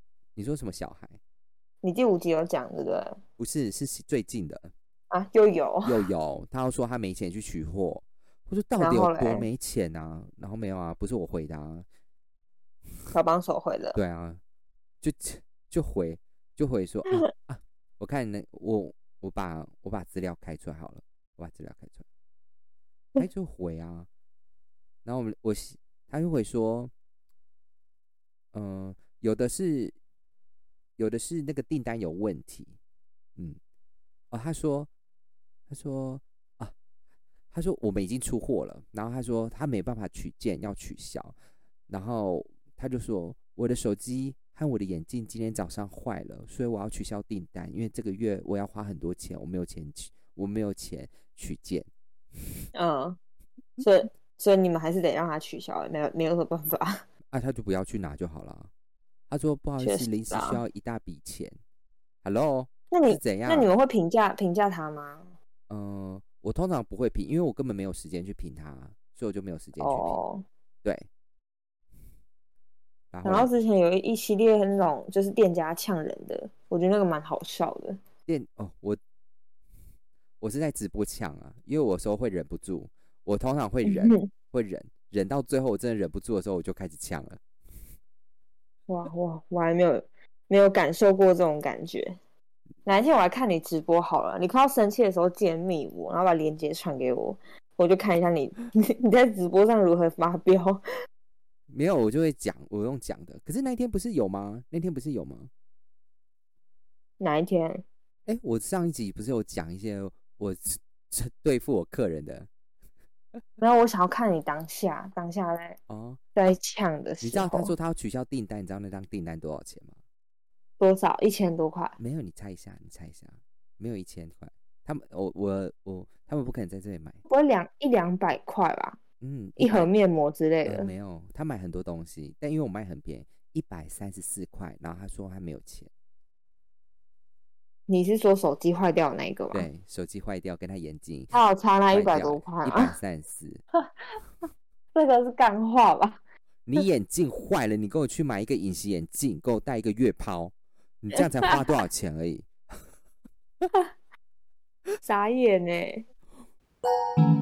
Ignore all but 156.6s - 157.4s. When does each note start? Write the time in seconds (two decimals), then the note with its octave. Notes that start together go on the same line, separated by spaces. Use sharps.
156.84 B4 F#5 G#5 A#5
157.17 D#3 E3 A3 C#4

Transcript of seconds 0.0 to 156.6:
你说什么小孩？你第五集有讲对不对？不是，是最近的啊，又有又有。他又说他没钱去取货，我说到底有多没钱啊？然后没有啊，不是我回答啊，小帮手回的。对啊，就就回就回说啊，我看那我我把我把资料开出来好了，我把资料开出来，他就回啊，然后我们我他就会说。嗯，有的是，有的是那个订单有问题，嗯，哦，他说，他说啊，他说我们已经出货了，然后他说他没办法取件，要取消，然后他就说我的手机和我的眼镜今天早上坏了，所以我要取消订单，因为这个月我要花很多钱，我没有钱取，我没有钱取件，嗯，所以所以你们还是得让他取消，没有没有什么办法。啊他就不要去拿就好了。他说不好意思，临时需要一大笔钱。Hello，那你怎样？那你们会评价评价他吗？嗯，我通常不会评，因为我根本没有时间去评他，所以我就没有时间去评。对。然后之前有一系列那种就是店家呛人的，我觉得那个蛮好笑的。店哦，我我是在直播呛啊，因为我时候会忍不住，我通常会忍，会忍。忍到最后，我真的忍不住的时候，我就开始呛了。哇哇，我还没有没有感受过这种感觉。哪一天我来看你直播好了，你快要生气的时候记得密我，然后把链接传给我，我就看一下你 你你在直播上如何发飙。没有，我就会讲，我用讲的。可是那一天不是有吗？那天不是有吗？哪一天？哎，我上一集不是有讲一些我对付我客人的。然后我想要看你当下，当下在哦，在抢的时候，你知道他说他要取消订单，你知道那张订单多少钱吗？多少？一千多块？没有，你猜一下，你猜一下，没有一千块。他们，我我我，他们不可能在这里买。不会两一两百块吧？嗯，一盒面膜之类的。没有，他买很多东西，但因为我卖很便宜，一百三十四块。然后他说他没有钱。你是说手机坏掉那个吗？对，手机坏掉跟他眼镜，他有差那一百多块，一百三十四。这个是干话吧？你眼镜坏了，你给我去买一个隐形眼镜，给我戴一个月抛，你这样才花多少钱而已？傻眼呢？